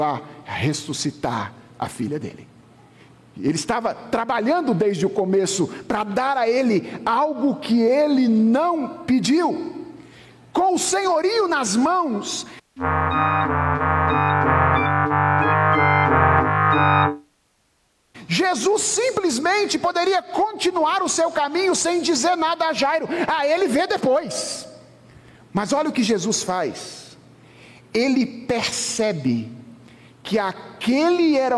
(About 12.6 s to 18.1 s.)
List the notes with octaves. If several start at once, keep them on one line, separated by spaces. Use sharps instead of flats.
F2 D#3
G2 D#3 D#6
F2 D3
F2 D#3
G2 D3 D#6
F2 C3 D#3
G2 D3 D6
G2 D3
G#2 D#3 G#5
G2 D3 C6
F2 C3 D#3
G#2 D#3
G2 D3 D#6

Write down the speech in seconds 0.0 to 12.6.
a ressuscitar a filha dele. Ele estava trabalhando desde o começo para dar a ele algo que ele não pediu. Com o senhorio nas mãos,